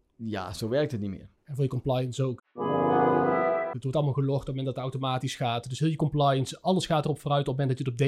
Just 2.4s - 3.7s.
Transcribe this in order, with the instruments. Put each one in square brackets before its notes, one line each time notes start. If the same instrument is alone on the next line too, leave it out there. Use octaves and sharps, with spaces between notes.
[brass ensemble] G1 F2 A#2 [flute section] G#4 B5 D6
[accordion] B3
[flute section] E4 G4 E5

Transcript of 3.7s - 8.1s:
Het wordt allemaal gelogd op het moment dat het automatisch gaat. Dus heel je compliance, alles gaat erop vooruit op het moment dat je het op